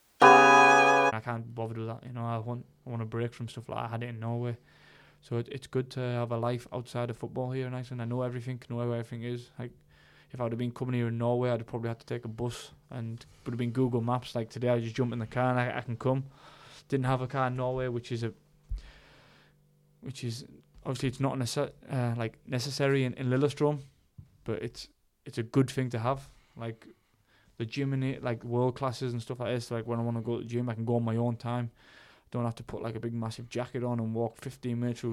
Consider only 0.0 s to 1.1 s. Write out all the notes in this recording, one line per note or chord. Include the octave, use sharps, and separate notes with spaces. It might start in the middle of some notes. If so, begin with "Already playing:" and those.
C#3 B3 G4 G#5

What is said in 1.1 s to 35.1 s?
I can't bother with that. You know, I want I want a break from stuff like I had it in Norway. So it, it's good to have a life outside of football here in Iceland. I know everything, know where everything is. Like if I would have been coming here in Norway, I'd probably had to take a bus and would have been Google Maps. Like today, I just jump in the car and I, I can come. Didn't have a car in Norway, which is a, which is obviously it's not nece- uh, like necessary in, in Lillestrøm, but it's it's a good thing to have. Like the gym in it, like world classes and stuff like this. Like when I want to go to the gym, I can go on my own time. Don't have to put like a big massive jacket on and walk 15 minutes through